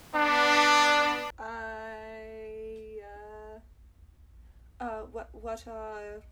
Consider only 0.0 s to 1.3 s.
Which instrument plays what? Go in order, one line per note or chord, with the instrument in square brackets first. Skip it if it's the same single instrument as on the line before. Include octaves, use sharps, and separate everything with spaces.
[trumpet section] B3 D4